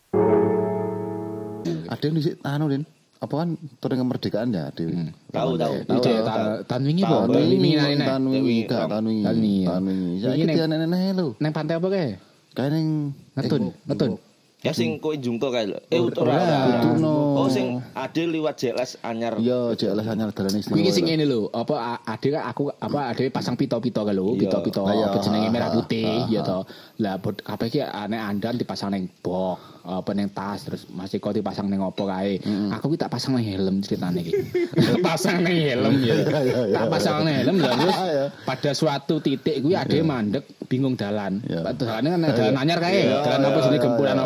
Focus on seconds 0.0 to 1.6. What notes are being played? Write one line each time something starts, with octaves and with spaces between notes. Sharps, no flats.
A2 F#3 G#4
A4
E4 G#4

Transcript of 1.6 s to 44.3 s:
Ada anu Din. Apa kan turun kemerdekaan ya, Ade. Tahu, tahu. Tahu. Iki tahu. ta- tahun wingi Tahu, apa? tahu. Tahun wingi nane. Tahun wingi, gak ya. Tahun wingi. Wingi Saiki neng- dia nenek lho. Neng pantai apa kae? Kayak ning Ngetun, ngetun. Ya sing kowe jungto kae lho. Eh Ora. ora. Kuduno. Oh sing ade liwat JLS anyar. Yo, cek lah hanya dalan istimewa. Kuwi sing ngene lho, apa ade aku apa ade pasang pito-pito kan lho, Iya. pito-pito Iya. apa jenenge merah Ah, putih ya to. Lah kabeh iki ane andan dipasang ning bok, apa ning tas terus masih kok dipasang ning opo kae. Aku ki tak pasang ning helm ceritane iki. pasang ning helm ya. Tak pasang ning helm lah terus Iya. pada suatu titik kuwi ade mandek bingung dalan. Iya. Dalane kan dalan anyar kae, Iya, dalan apa iya, jenenge iya, gempuran iya.